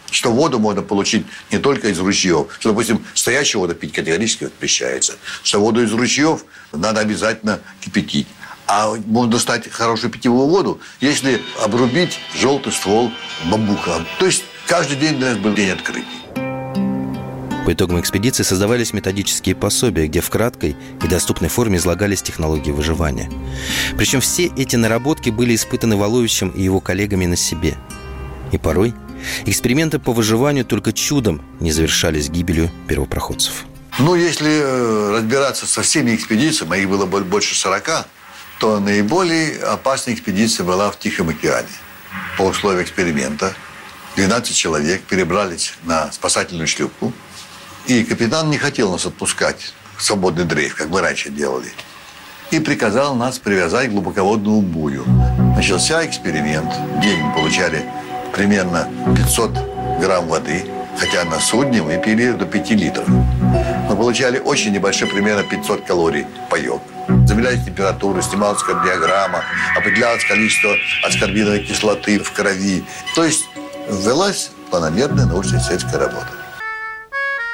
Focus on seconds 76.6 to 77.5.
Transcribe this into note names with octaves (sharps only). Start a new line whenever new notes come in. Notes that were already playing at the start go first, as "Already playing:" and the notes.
Already playing: A4
C#5
A#4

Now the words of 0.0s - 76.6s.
Что воду можно получить не только из ручьев. Что, допустим, стоящую воду пить категорически запрещается. Что воду из ручьев надо обязательно кипятить. А можно стать хорошую питьевую воду, если обрубить желтый ствол бамбука. То есть каждый день для нас был день открытий. По итогам экспедиции создавались методические пособия, где в краткой и доступной форме излагались технологии выживания. Причем все эти наработки были испытаны Воловичем и его коллегами на себе. И порой эксперименты по выживанию только чудом не завершались гибелью первопроходцев. Ну, если э, разбираться со всеми экспедициями, а их было больше 40, то наиболее опасная экспедиция была в Тихом океане. По условиям эксперимента 12 человек перебрались на спасательную шлюпку, и капитан не хотел нас отпускать в свободный дрейф, как мы раньше делали, и приказал нас привязать к глубоководному бую. Начался эксперимент. В день мы получали примерно 500 грамм воды, хотя на судне мы пили до 5 литров. Мы получали очень небольшой, примерно 500 калорий паек замерялась температура, снималась кардиограмма, определялось количество аскорбиновой кислоты в крови. То есть велась планомерная научно-исследовательская работа.